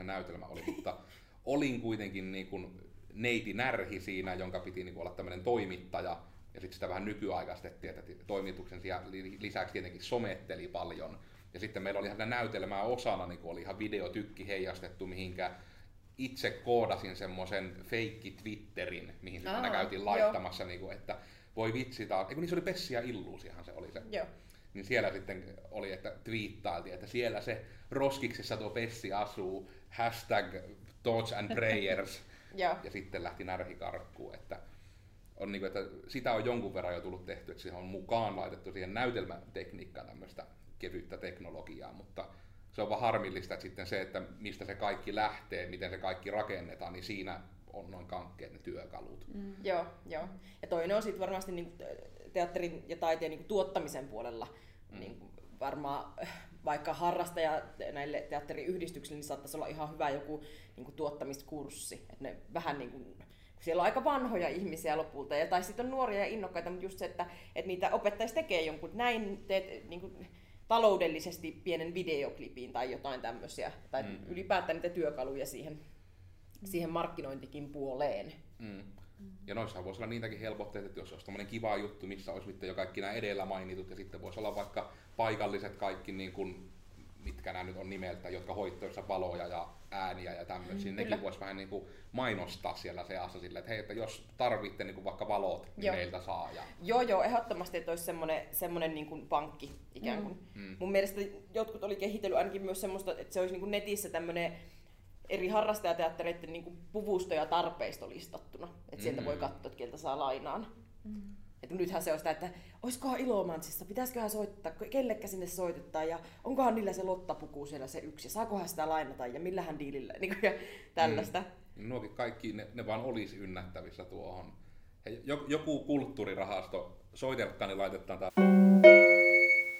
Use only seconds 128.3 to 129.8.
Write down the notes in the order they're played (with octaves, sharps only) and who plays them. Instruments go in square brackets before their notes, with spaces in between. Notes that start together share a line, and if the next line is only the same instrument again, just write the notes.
[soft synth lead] G3 [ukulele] F#4 C5
[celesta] F4 C5 [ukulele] D#5 [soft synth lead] C#7